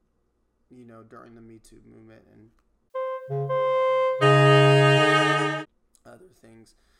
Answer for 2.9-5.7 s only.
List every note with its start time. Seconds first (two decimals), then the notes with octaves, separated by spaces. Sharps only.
2.95 C5
3.30 C#3
3.49 C5
4.21 C#3 D#4 G#4
4.99 D3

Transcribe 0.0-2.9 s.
you know, during the Me Too movement and